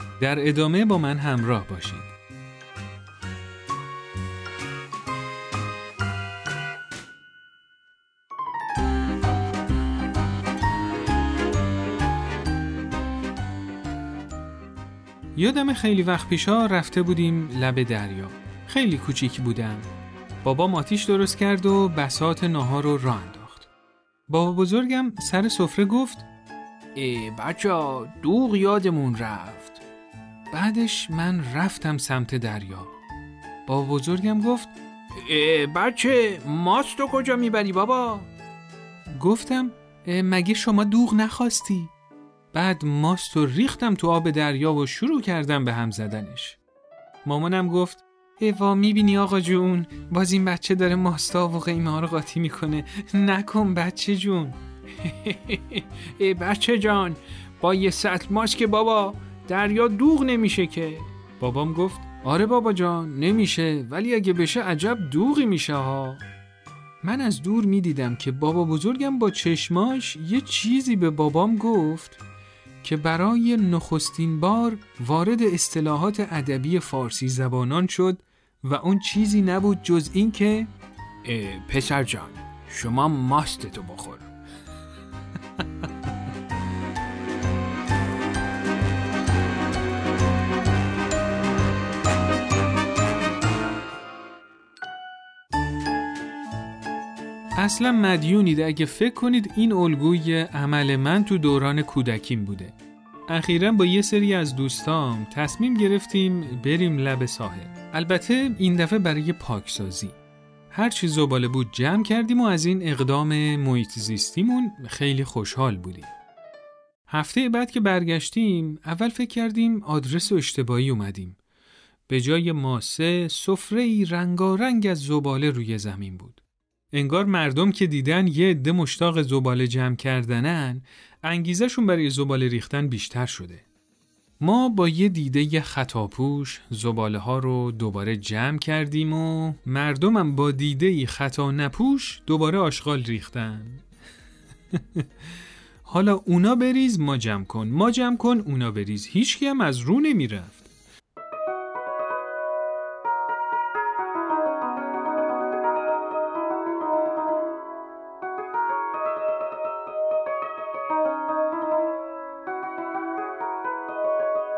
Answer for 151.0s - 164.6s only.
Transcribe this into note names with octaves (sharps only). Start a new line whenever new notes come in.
E5
D#5
F#4
B4
C#5
D#5
B4
A#4
A#4
A#4
G#4
F#4
E4
D#4
C#4
B3
C#4
F#4
D#4
C#4
B3
F#4
G#4
A#4
D#5
D#5
D#5
E4
F#4
E4
D#4
E4
E4
D#4
E4
F#4
G#4
A#4
C#5
D#5
E5
D#5
E5
D#5
D#5
E5
D#5
D#5
C#5
D#5
D#5
C#5
D#4
C#4
D#4
E4
D#4
E4
F#4
F#4
E4
F#4
G#4
A#4
B4
D#5
C#5
C#5
D#5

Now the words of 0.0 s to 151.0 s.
در ادامه با من همراه باشید. یادم خیلی وقت پیشا رفته بودیم لب دریا. خیلی کوچیک بودم. بابا ماتیش درست کرد و بسات ناهار رو راه انداخت. بابا بزرگم سر سفره گفت ای بچه دوغ یادمون رفت. بعدش من رفتم سمت دریا. بابا بزرگم گفت ای بچه ماستو کجا می‌بری بابا؟ گفتم مگه شما دوغ نخواستی؟ بعد ماست و ریختم تو آب دریا و شروع کردم به هم زدنش. مامانم گفت ایوا می‌بینی آقا جون باز این بچه داره ماستا و قیمه ها رو قاطی می‌کنه. نکن بچه جون. ای بچه جان با یه سطل ماست که بابا دریا دوغ نمیشه که. بابام گفت آره بابا جان نمیشه ولی اگه بشه عجب دوغی میشه ها. من از دور می‌دیدم که بابا بزرگم با چشماش یه چیزی به بابام گفت. که برای نخستین بار وارد اصطلاحات ادبی فارسی زبانان شد و اون چیزی نبود جز این که پسر جان شما ماستتو بخور. اصلا مدیونید اگه فکر کنید این الگوی عمل من تو دوران کودکیم بوده. اخیرا با یه سری از دوستام تصمیم گرفتیم بریم لب ساحل. البته این دفعه برای پاکسازی. هر چی زباله بود جمع کردیم و از این اقدام محیط زیستیمون خیلی خوشحال بودیم. هفته بعد که برگشتیم اول فکر کردیم آدرس اشتباهی اومدیم. به جای ماسه سفره ای رنگارنگ از زباله روی زمین بود. انگار مردم که دیدن یه عده مشتاق زباله جمع کردنن انگیزشون برای زباله ریختن بیشتر شده. ما با یه دیده خطاپوش زباله ها رو دوباره جمع کردیم و مردمم با دیده خطا نپوش دوباره آشغال ریختن. حالا اونا بریز ما جمع کن ما جمع کن اونا بریز هیچکی هم از رو نمی‌رفت.